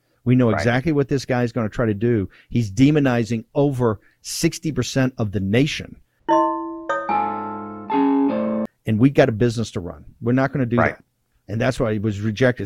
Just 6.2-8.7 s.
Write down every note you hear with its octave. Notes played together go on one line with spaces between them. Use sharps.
E4 D#5 C6
C#5 E5 D#6
G#2 F4 A4 G#5
C#4 G#4 A5
A2 C5 D5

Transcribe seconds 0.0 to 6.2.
We know exactly right. what this guy is going to try to do. He's demonizing over 60% of the nation.